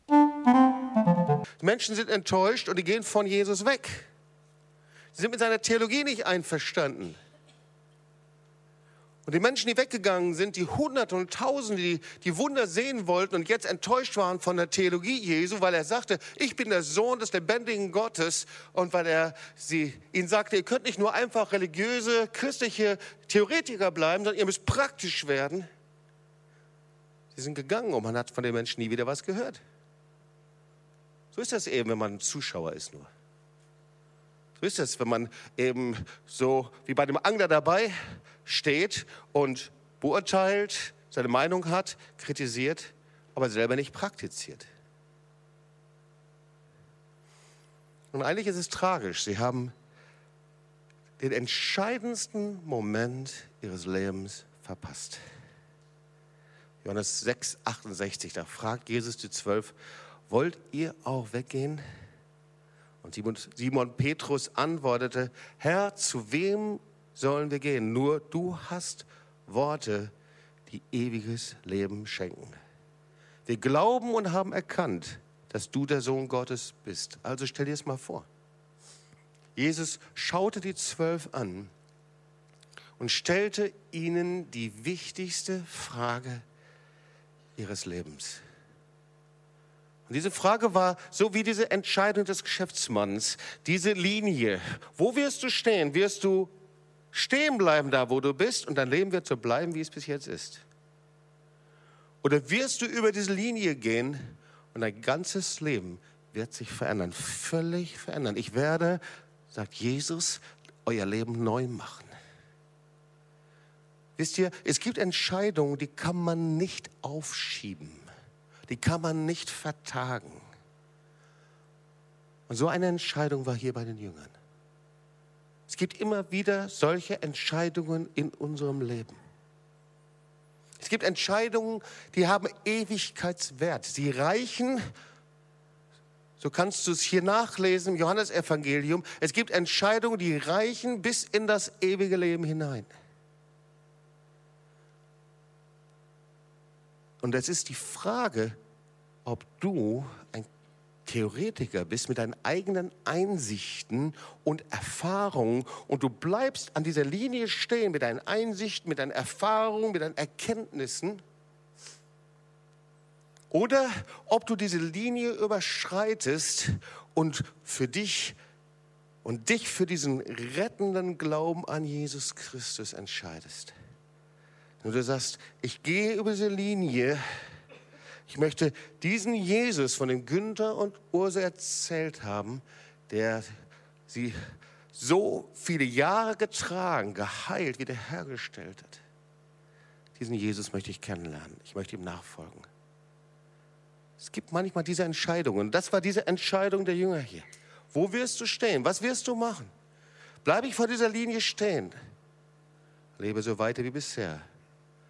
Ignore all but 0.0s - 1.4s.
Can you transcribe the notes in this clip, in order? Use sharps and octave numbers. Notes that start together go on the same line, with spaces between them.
D4
B3
C4
A3
F3
F3
D3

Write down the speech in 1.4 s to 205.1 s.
Die Menschen sind enttäuscht und die gehen von Jesus weg. Sie sind mit seiner Theologie nicht einverstanden. Und die Menschen, die weggegangen sind, die Hunderte und Tausende, die die Wunder sehen wollten und jetzt enttäuscht waren von der Theologie Jesu, weil er sagte, ich bin der Sohn des lebendigen Gottes und weil er sie, ihnen sagte, ihr könnt nicht nur einfach religiöse, christliche Theoretiker bleiben, sondern ihr müsst praktisch werden. Sie sind gegangen und man hat von den Menschen nie wieder was gehört. So ist das eben, wenn man ein Zuschauer ist nur. So ist es, wenn man eben so wie bei dem Angler dabei steht und beurteilt, seine Meinung hat, kritisiert, aber selber nicht praktiziert. Und eigentlich ist es tragisch. Sie haben den entscheidendsten Moment ihres Lebens verpasst. Johannes 6, 68, da fragt Jesus die Zwölf, wollt ihr auch weggehen? Und Simon, Petrus antwortete, Herr, zu wem sollen wir gehen? Nur du hast Worte, die ewiges Leben schenken. Wir glauben und haben erkannt, dass du der Sohn Gottes bist. Also stell dir es mal vor. Jesus schaute die Zwölf an und stellte ihnen die wichtigste Frage ihres Lebens. Und diese Frage war so wie diese Entscheidung des Geschäftsmanns, diese Linie. Wo wirst du stehen? Wirst du stehen bleiben da, wo du bist und dein Leben wird so bleiben, wie es bis jetzt ist? Oder wirst du über diese Linie gehen und dein ganzes Leben wird sich verändern, völlig verändern. Ich werde, sagt Jesus, euer Leben neu machen. Wisst ihr, es gibt Entscheidungen, die kann man nicht aufschieben die kann man nicht vertagen. Und so eine Entscheidung war hier bei den Jüngern. Es gibt immer wieder solche Entscheidungen in unserem Leben. Es gibt Entscheidungen, die haben Ewigkeitswert. Sie reichen, so kannst du es hier nachlesen im Johannesevangelium, es gibt Entscheidungen, die reichen bis in das ewige Leben hinein. Und es ist die Frage, ob du ein Theoretiker bist mit deinen eigenen Einsichten und Erfahrungen und du bleibst an dieser Linie stehen mit deinen Einsichten, mit deinen Erfahrungen, mit deinen Erkenntnissen. Oder ob du diese Linie überschreitest und für dich und dich für diesen rettenden Glauben an Jesus Christus entscheidest. Und du sagst, ich gehe über diese Linie. Ich möchte diesen Jesus, von dem Günther und Urse erzählt haben, der sie so viele Jahre getragen, geheilt, wiederhergestellt hat. Diesen Jesus möchte ich kennenlernen. Ich möchte ihm nachfolgen. Es gibt manchmal diese Entscheidungen. Das war diese Entscheidung der Jünger hier. Wo wirst du stehen? Was wirst du machen? Bleibe ich vor dieser Linie stehen? Lebe so weiter wie bisher